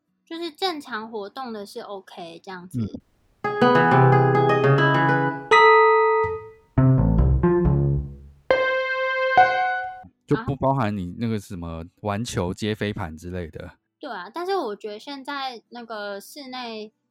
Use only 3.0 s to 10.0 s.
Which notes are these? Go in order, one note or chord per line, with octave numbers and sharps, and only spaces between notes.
G#4
B3
E3
C3
G#4
G#4
D#5
C#3
E4
E3
B4
A4 A#5 D#6 B6
C3
A1
C2
F3
C#2
C5
F#5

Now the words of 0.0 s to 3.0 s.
就是正常活动的是 OK 这样子，